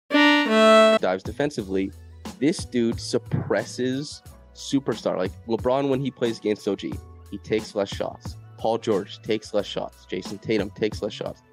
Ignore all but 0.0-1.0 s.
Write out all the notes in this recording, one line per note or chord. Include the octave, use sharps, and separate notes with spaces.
D4 A#5
A3 E5